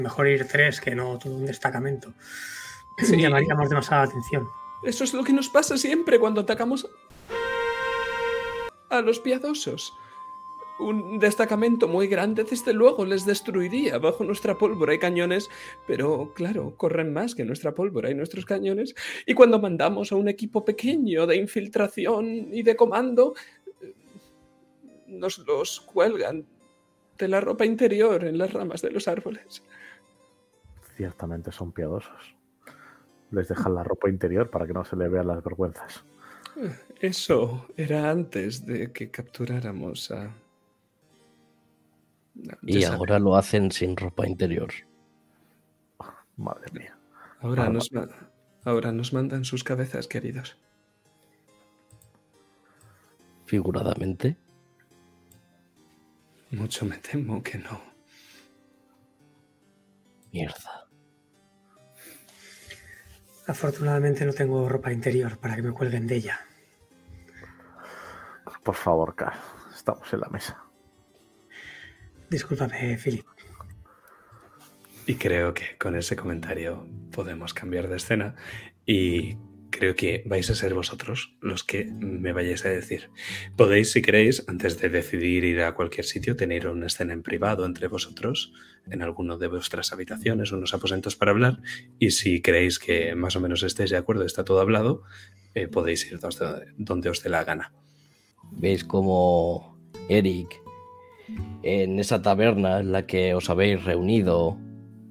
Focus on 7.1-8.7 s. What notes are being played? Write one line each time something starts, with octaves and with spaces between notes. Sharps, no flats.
A#4 C5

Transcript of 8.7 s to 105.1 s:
a los piadosos. Un destacamento muy grande, desde luego, les destruiría bajo nuestra pólvora y cañones, pero claro, corren más que nuestra pólvora y nuestros cañones. Y cuando mandamos a un equipo pequeño de infiltración y de comando, eh, nos los cuelgan de la ropa interior en las ramas de los árboles. Ciertamente son piadosos. Les dejan la ropa interior para que no se le vean las vergüenzas. Eso era antes de que capturáramos a... No, Y ahora lo hacen sin ropa interior. Madre mía. Ahora Ah, nos, ma- ahora nos mandan sus cabezas, queridos. Figuradamente. Mucho me temo que no. Mierda. Afortunadamente no tengo ropa interior para que me cuelguen de ella. Por favor, Carl. Estamos en la mesa. Discúlpame, Philip. Y creo que con ese comentario podemos cambiar de escena y creo que vais a ser vosotros los que me vayáis a decir. Podéis, si queréis, antes de decidir ir a cualquier sitio, tener una escena en privado entre vosotros, en alguno de vuestras habitaciones, unos aposentos para hablar, y si creéis que más o menos estéis de acuerdo, está todo hablado, eh, podéis ir donde, os dé la gana. Veis como Eric, en esa taberna en la que os habéis reunido,